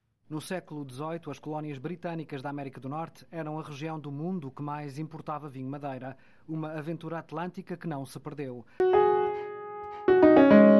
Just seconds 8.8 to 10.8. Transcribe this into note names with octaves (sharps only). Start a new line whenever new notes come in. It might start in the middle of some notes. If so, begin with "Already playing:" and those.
Already playing: F#4
G#4
F#4
D#4
C#4
G#3